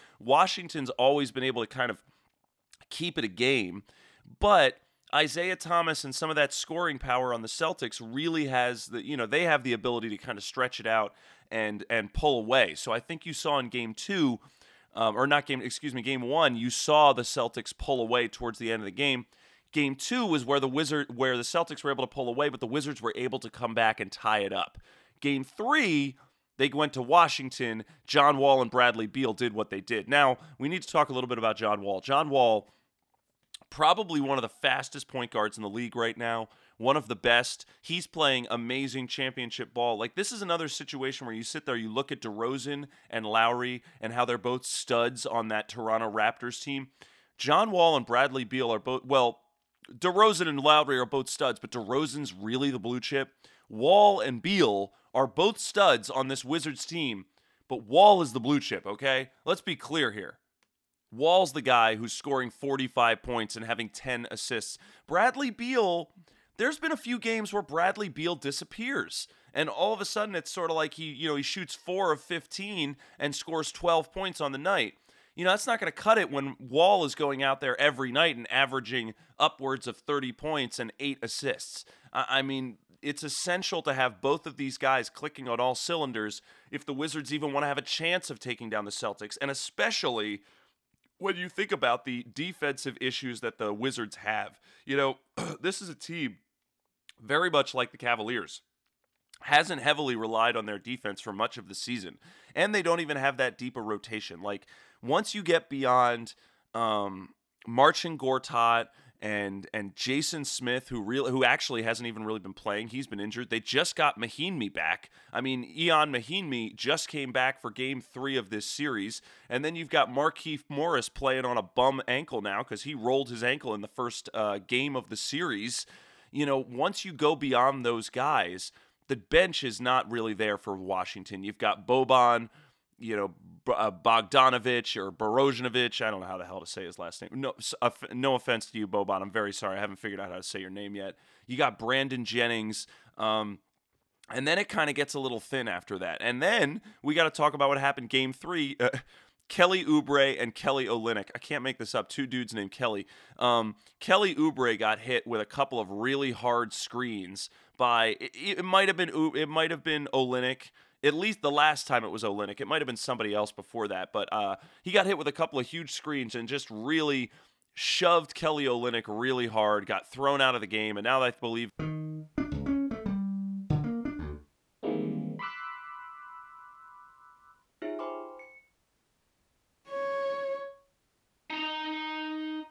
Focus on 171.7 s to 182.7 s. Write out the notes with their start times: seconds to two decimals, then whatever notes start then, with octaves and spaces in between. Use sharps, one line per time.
171.79 D#3
172.38 D4
172.52 C#2
172.66 C#4
172.91 A3
173.06 G3
173.70 D3
173.84 A#3
174.05 D4
174.19 D2
174.83 D#3 E3 G3 G#3 A#3 C4
175.39 B5 C6 D6 E6 F#6
177.82 D#4 F4 G4 G#4 C#5 E5
177.99 C5 G5 G#5 B5 C6 D6
178.39 C#7
179.88 C#5
181.50 D#4 A#5